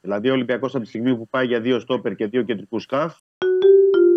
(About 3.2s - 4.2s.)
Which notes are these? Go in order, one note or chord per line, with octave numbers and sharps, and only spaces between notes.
F#4
G4
F4